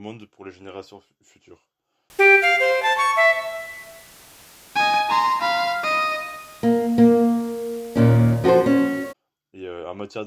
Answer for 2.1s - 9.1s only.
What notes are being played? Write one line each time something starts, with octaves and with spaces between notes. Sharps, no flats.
G4
F5
C5
A5
C#6
E5
D#5 G#5
A#5 C6
F5 B5
D#5
A#3
A#3
D#2 A#2 C#4
F3 F#4 G#4 A4 C5
C#4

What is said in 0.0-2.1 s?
monde pour les générations futures.